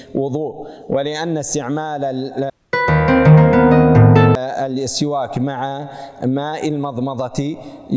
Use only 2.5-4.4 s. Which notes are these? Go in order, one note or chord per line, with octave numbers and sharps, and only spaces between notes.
B4
D#2
C4
D#3
A#3
B3
D#5
A2
A4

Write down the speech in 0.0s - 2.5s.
وضوء. ولأن استعمال